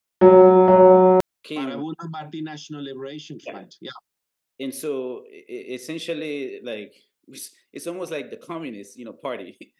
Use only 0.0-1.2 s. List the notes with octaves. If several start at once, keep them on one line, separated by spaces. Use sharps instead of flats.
F#3
F#3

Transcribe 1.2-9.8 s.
came Farabundo Martí National Liberation Front yeah. yeah and so essentially like it's almost like the communist you know party